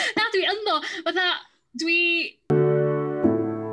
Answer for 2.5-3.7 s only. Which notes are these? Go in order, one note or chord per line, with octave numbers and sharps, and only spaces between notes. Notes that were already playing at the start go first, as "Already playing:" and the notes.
Already playing: D3 A3 F#4 A4
A2 A3 E4 A4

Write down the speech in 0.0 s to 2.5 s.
Na, dwi yno. Fatha, dwi